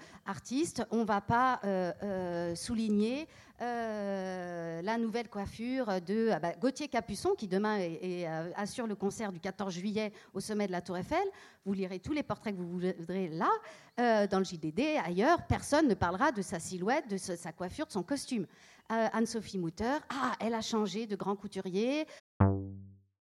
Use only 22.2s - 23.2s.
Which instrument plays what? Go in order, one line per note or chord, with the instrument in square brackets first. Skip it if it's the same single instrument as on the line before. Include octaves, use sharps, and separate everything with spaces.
[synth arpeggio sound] G2